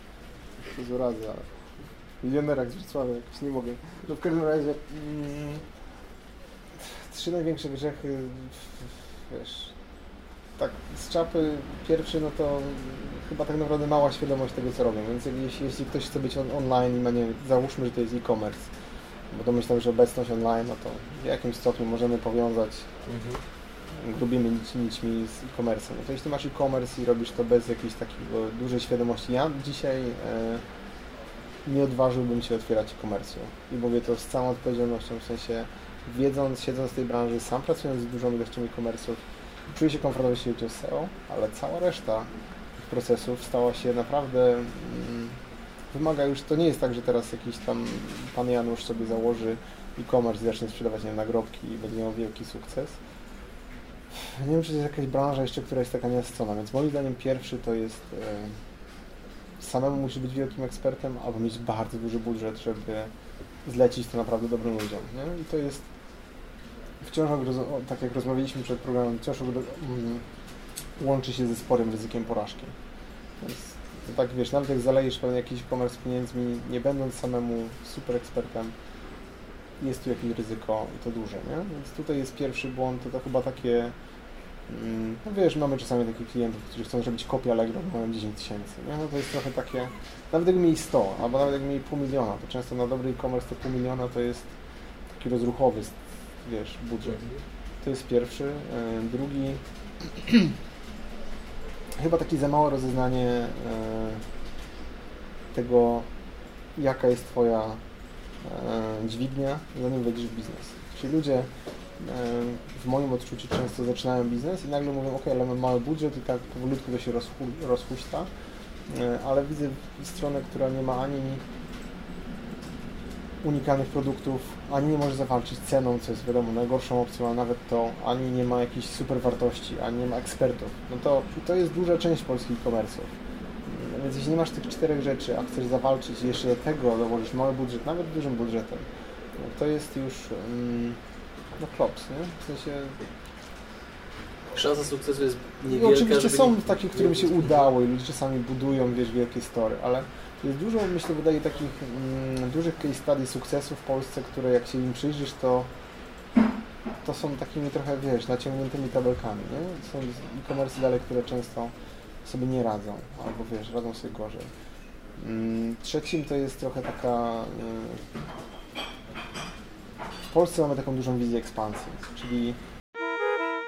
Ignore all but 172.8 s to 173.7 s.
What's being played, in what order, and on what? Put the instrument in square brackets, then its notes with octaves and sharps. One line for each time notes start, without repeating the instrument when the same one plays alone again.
[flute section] E4 [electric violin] A#4
[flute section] G#4 B4
E4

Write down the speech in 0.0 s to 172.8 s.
to z urazy, ale milionerak z Wrocławia, jakoś nie mogę. No w każdym razie mm, trzy największe grzechy, wiesz, tak z czapy pierwszy, no to chyba tak naprawdę mała świadomość tego, co robią, więc jeśli, jeśli ktoś chce być on, online i ma, nie załóżmy, że to jest e-commerce, bo domyślam, że obecność online, no to w jakimś stopniu możemy powiązać Mhm. grubimy nić, nićmi z e-commerce. No to jeśli masz e-commerce i robisz to bez jakiejś takiego dużej świadomości, ja dzisiaj e, nie odważyłbym się otwierać e-commerce'u i mówię to z całą odpowiedzialnością, w sensie wiedząc, siedząc w tej branży, sam pracując z dużą ilością e-commerce'ów, czuję się komfortowo, jeśli chodzi o SEO, ale cała reszta tych procesów stała się naprawdę mm, wymaga już, to nie jest tak, że teraz jakiś tam pan Janusz sobie założy e-commerce i zacznie sprzedawać nie wiem, nagrobki i będzie miał wielki sukces. Nie wiem, czy jest jakaś branża jeszcze, która jest taka nienasycona, więc moim zdaniem pierwszy to jest e, samemu musisz być wielkim ekspertem albo mieć bardzo duży budżet, żeby zlecić to naprawdę dobrym ludziom. Nie? I to jest wciąż, jak tak jak rozmawialiśmy przed programem, wciąż mm, łączy się ze sporym ryzykiem porażki. Więc to tak wiesz, nawet jak zalejesz pewien jakiś e-commerce pieniędzmi, nie będąc samemu super ekspertem, jest tu jakieś ryzyko i to duże, nie? Więc tutaj jest pierwszy błąd, to, to chyba takie, mm, no wiesz, mamy czasami takich klientów, którzy chcą zrobić kopię Allegro, mają 10 tysięcy, nie? No to jest trochę takie, nawet jakby mieli 100, albo nawet jakby mieli pół miliona, to często na dobry e-commerce to pół miliona to jest taki rozruchowy, wiesz, budżet. To jest pierwszy. E, Drugi, chyba takie za małe rozeznanie e, tego, jaka jest Twoja e, dźwignia, zanim wejdziesz w biznes. Czyli ludzie w moim odczuciu często zaczynają biznes i nagle mówią, ok, ale mam mały budżet i tak powolutku to się e, ale widzę stronę, która nie ma ani unikalnych produktów, ani nie może zawalczyć ceną, co jest wiadomo najgorszą opcją, a nawet to, ani nie ma jakichś super wartości, ani nie ma ekspertów. No to, to jest duża część polskich e-commerce'ów. Mm, Więc jeśli nie masz tych czterech rzeczy, a chcesz zawalczyć jeszcze do tego dołożysz mały budżet, nawet dużym budżetem, no to jest już mm, no klops, nie? W sensie Szansa sukcesu jest no, niewielka, oczywiście żeby są nie- takie, którym się udało i ludzie czasami budują, wiesz, wielkie story, ale jest dużo, myślę, wydaje takich mm, dużych case study sukcesu w Polsce, które jak się im przyjrzysz, to to są takimi trochę, wiesz, naciągniętymi tabelkami, nie? Są e-commerce dalej, które często sobie nie radzą, albo wiesz, radzą sobie gorzej. Mm, Trzecim to jest trochę taka... y, W Polsce mamy taką dużą wizję ekspansji, czyli